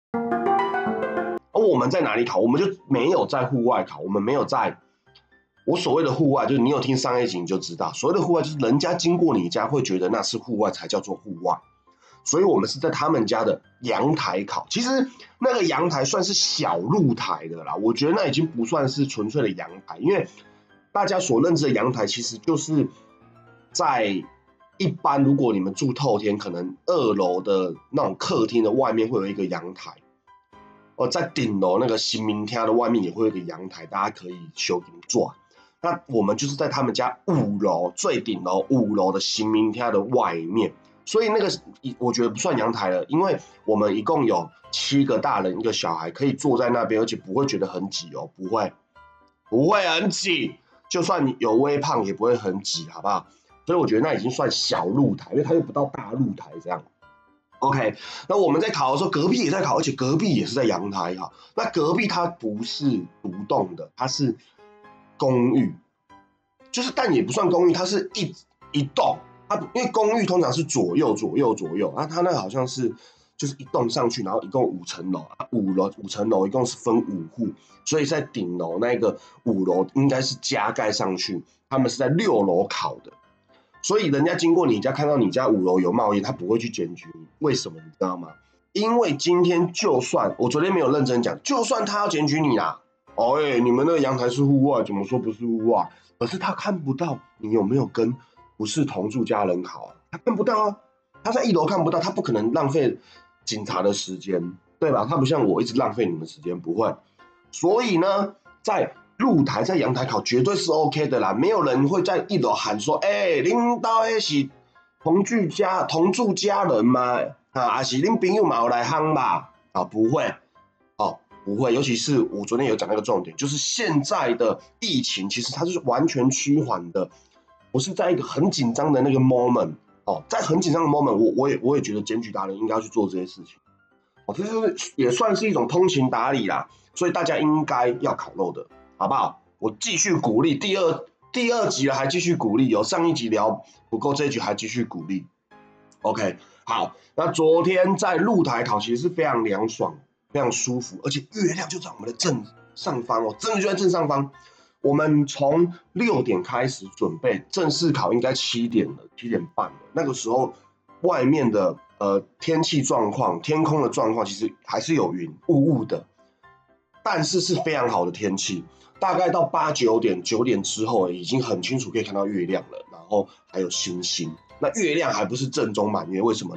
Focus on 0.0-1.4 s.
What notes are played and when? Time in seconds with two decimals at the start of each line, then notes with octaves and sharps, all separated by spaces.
0.14 A#3
0.32 F4
0.46 G4
0.59 B5
0.74 F#5
0.86 A3
1.02 C5
1.17 F4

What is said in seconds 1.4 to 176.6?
而我们在哪里烤？我们就没有在户外烤，我们没有在。我所谓的户外，就是你有听商业景就知道，所谓的户外就是人家经过你家会觉得那是户外才叫做户外。所以我们是在他们家的阳台烤，其实那个阳台算是小露台的啦。我觉得那已经不算是纯粹的阳台，因为大家所认知的阳台其实就是在一般如果你们住透天，可能二楼的那种客厅的外面会有一个阳台。哦，在顶楼那个新民厅的外面也会有个阳台，大家可以休息坐。那我们就是在他们家五楼最顶楼五楼的新民厅的外面，所以那个一我觉得不算阳台了，因为我们一共有七个大人一个小孩可以坐在那边，而且不会觉得很挤哦，不会，不会很挤，就算你有微胖也不会很挤，好不好？所以我觉得那已经算小露台，因为它又不到大露台这样。OK，那我们在考的时候，隔壁也在考，而且隔壁也是在阳台哈。那隔壁它不是独栋的，它是公寓，就是但也不算公寓，它是一一栋。啊因为公寓通常是左右左右左右，啊，它那好像是就是一栋上去，然后一共五层楼啊，五楼五层楼一共是分五户，所以在顶楼那个五楼应该是加盖上去，他们是在六楼考的。所以人家经过你家，看到你家五楼有冒烟，他不会去检举你。为什么你知道吗？因为今天就算我昨天没有认真讲，就算他要检举你啦，哦哎，你们那个阳台是户外，怎么说不是户外？可是他看不到你有没有跟不是同住家人考，他看不到啊。他在一楼看不到，他不可能浪费警察的时间，对吧？他不像我一直浪费你们时间，不会。所以呢，在露台在阳台烤绝对是 OK 的啦，没有人会在一楼喊说：“哎，领导那是 同居家同住家人吗？啊，还是恁朋友嘛来夯吧？啊，不会，哦，不会。尤其是我昨天有讲那个重点，就是现在的疫情其实它是完全趋缓的，我是在一个很紧张的那个 moment，哦，在很紧张的 moment，我我也我也觉得检举达人应该要去做这些事情。哦，这就是也算是一种通情达理啦，所以大家应该要烤肉的，好不好？我继续鼓励，第二第二集了还继续鼓励，有上一集聊不够，这一集还继续鼓励。OK，好，那昨天在露台烤其实是非常凉爽、非常舒服，而且月亮就在我们的正上方哦，真的就在正上方。我们从六点开始准备正式考，应该七点了，七点半了。那个时候外面的呃天气状况、天空的状况其实还是有云雾雾的，但是是非常好的天气。大概到八九点、九点之后，已经很清楚可以看到月亮了，然后还有星星。那月亮还不是正中满月，为什么？